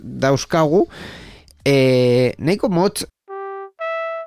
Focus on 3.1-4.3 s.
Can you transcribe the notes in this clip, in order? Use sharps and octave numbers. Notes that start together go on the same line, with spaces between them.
G4
E5